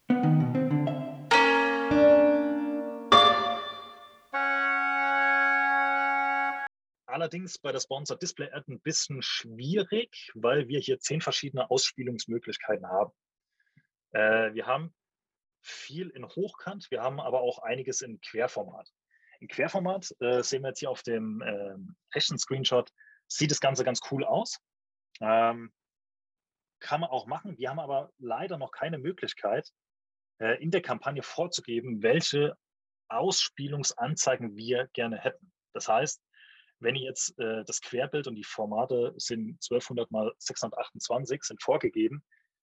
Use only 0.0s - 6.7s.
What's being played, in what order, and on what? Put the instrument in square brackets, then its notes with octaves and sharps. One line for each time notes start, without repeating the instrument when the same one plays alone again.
[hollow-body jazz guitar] B3
D#3
B2
C4
D3
E5
[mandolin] A#3 C#4
[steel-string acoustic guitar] D4
[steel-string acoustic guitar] G#4 F5 [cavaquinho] D5 D6
[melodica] C#4 C#5 F#5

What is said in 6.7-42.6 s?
allerdings bei der Sponsor Display Ad ein bisschen schwierig, weil wir hier zehn verschiedene Ausspielungsmöglichkeiten haben. Äh, wir haben viel in Hochkant, wir haben aber auch einiges in Querformat. In Querformat äh, sehen wir jetzt hier auf dem äh, rechten Screenshot, sieht das Ganze ganz cool aus. Ähm, kann man auch machen. Wir haben aber leider noch keine Möglichkeit, äh, in der Kampagne vorzugeben, welche Ausspielungsanzeigen wir gerne hätten. Das heißt, wenn ihr jetzt äh, das Querbild und die Formate sind 1200 mal 628 sind vorgegeben,